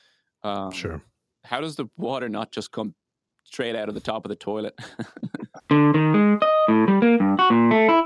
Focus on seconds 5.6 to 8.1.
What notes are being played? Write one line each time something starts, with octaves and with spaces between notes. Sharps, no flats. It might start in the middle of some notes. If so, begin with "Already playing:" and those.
D3
D#3
G#3
D#5
A2
G3
A#3
G2
F#4
A#2
A3
E4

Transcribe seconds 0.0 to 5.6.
Um, sure. How does the water not just come straight out of the top of the toilet?